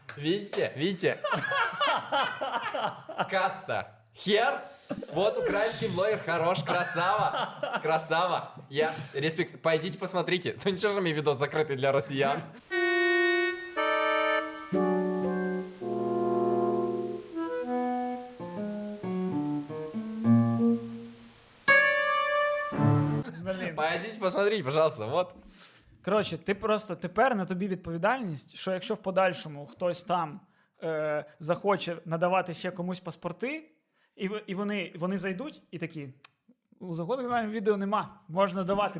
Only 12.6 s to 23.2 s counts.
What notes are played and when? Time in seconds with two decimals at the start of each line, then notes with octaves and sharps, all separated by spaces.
12.73 F4 F#4
13.77 D#4 A4 D5
14.72 F#3 G3 D4 F#4 G#4 D5
15.22 F#3 F#4 C5
15.83 B2 G#3 F4
17.34 E4
17.47 B4
17.63 B3
18.40 F3
18.56 G#3
19.03 F#3
19.31 D3
19.69 D#3
19.94 A3
20.24 A#2
20.59 A#3
21.68 C#5 D5
22.71 A2 D3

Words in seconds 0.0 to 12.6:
Видите? Видите? Кац-то. Хер? Вот украинский блогер хорош, красава. Красава. Я респект. Пойдите посмотрите. Ну ничего же мне видос закрытый для россиян.